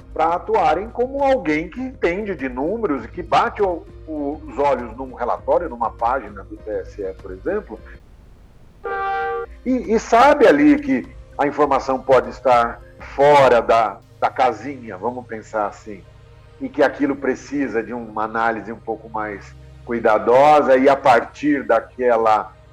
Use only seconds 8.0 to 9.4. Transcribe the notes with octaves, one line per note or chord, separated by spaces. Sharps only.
G4 A#4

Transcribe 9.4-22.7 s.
e, e, sabe ali que a informação pode estar fora da, da casinha, vamos pensar assim, e que aquilo precisa de uma análise um pouco mais cuidadosa e a partir daquela